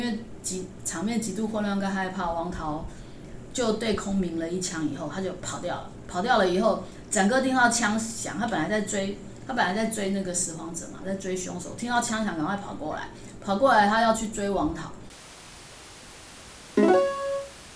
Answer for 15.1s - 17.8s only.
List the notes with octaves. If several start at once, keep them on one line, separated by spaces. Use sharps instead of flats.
G#3
E4
F#4
C#5